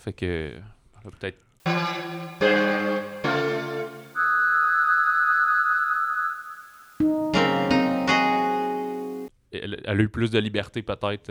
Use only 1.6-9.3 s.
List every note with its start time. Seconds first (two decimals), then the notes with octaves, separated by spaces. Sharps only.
1.66 E3
2.41 G2 G#4 C5
3.24 C#3 A3 F4
4.16 D#6 E6 F#6 G#6
7.00 D#4
7.34 C#3 F#3 A#3 C4
7.71 C4 D#4
8.07 F#4 G#4 D#5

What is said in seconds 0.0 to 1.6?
Fait que elle a peut-être